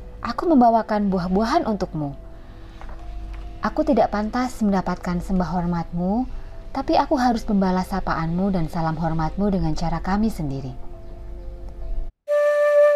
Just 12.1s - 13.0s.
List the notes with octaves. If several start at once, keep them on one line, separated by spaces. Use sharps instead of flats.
D5